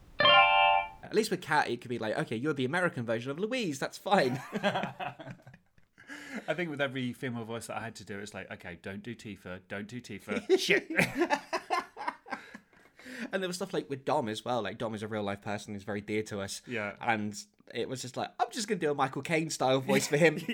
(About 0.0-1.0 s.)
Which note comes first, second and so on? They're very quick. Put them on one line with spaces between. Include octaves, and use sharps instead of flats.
D5 C6 F5 G5 A5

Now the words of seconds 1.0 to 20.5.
At least with Cat, it could be like, okay, you're the American version of Louise. That's fine. I think with every female voice that I had to do, it's like, okay, don't do Tifa, don't do Tifa. Shit. and there was stuff like with Dom as well. Like Dom is a real life person who's very dear to us. Yeah. And it was just like, I'm just gonna do a Michael Caine style voice for him.